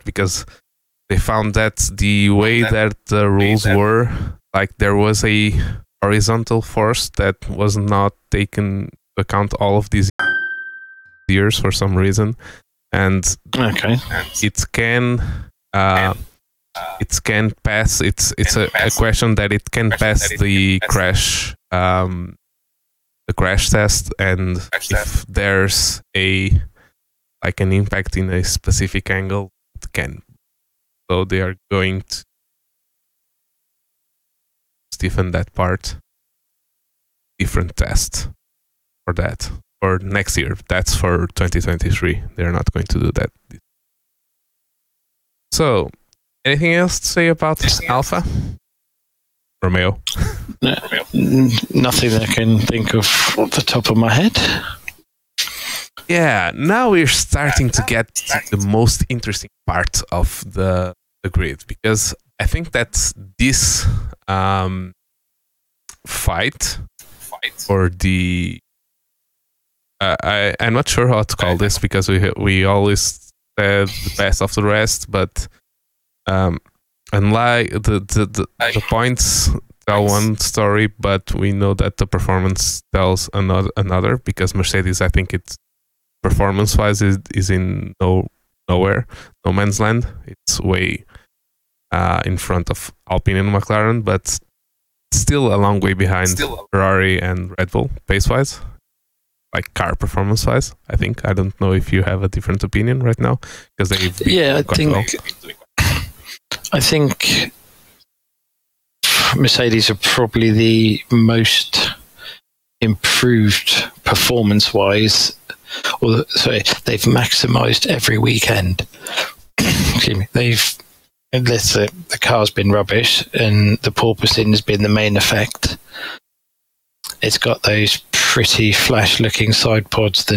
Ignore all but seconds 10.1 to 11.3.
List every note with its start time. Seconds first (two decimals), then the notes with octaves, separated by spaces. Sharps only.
10.19 G6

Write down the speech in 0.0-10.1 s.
because they found that the way that the rules were, like there was a horizontal force that was not taken into account all of these